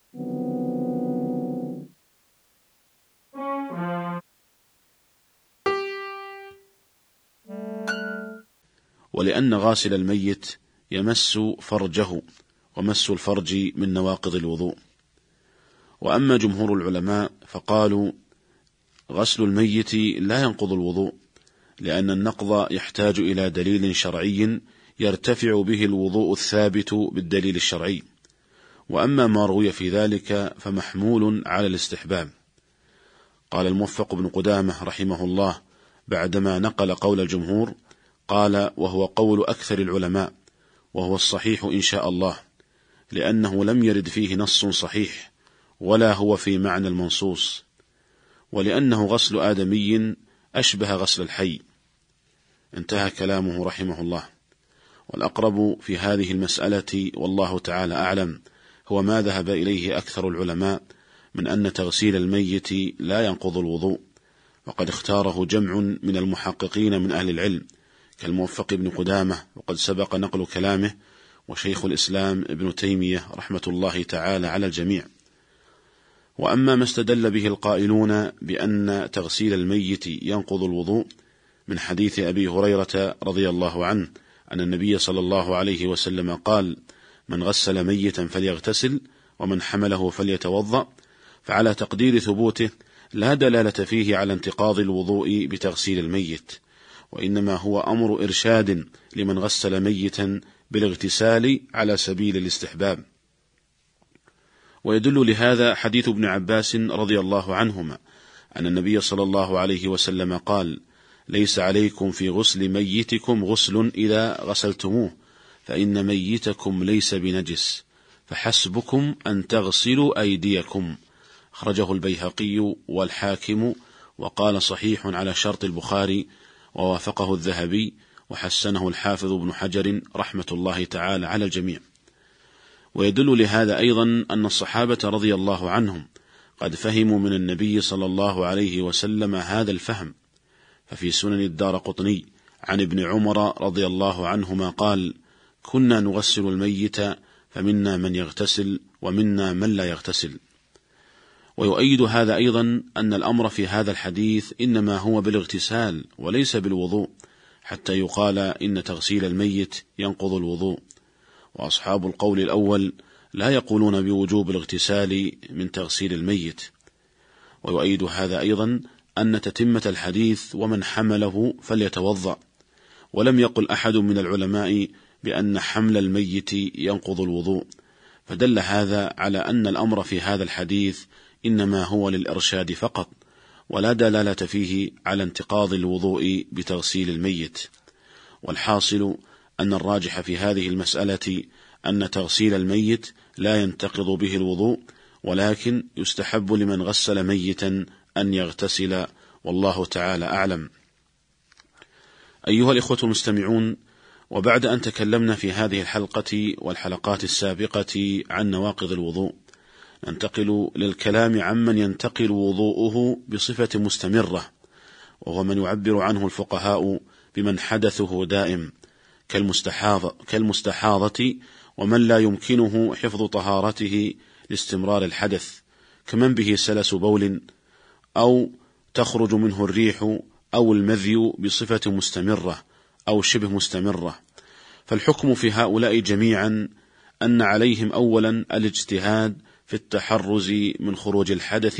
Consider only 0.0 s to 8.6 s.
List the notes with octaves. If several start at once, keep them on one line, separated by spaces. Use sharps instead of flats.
D3 D#3 F3 F#3 B3 C4
C#4
F3
G4
G3 A3
F6 F#6